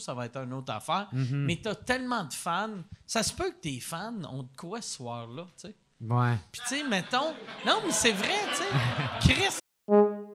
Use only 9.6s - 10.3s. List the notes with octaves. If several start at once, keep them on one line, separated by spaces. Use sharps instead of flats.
G#3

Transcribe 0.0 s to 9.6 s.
ça va être une autre affaire. Mm-hmm. Mais t'as tellement de fans. Ça se peut que tes fans ont de quoi ce soir-là, tu sais. Ouais. Puis, tu sais, mettons. Non, mais c'est vrai, tu sais. Chris,